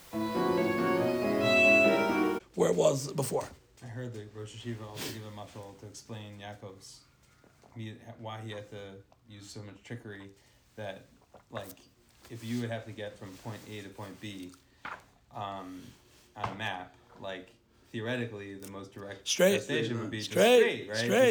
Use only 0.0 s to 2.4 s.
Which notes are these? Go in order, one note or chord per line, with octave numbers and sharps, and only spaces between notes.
A2 B4
F3 A#3 C#4 F#4
A2 C#5
F3 A#3 C#4 F#4
B2 D#5
G#3 C#4 E4
B2 E5
G#3 C#4 E4
G3 A#4
A#3 D#4 F#4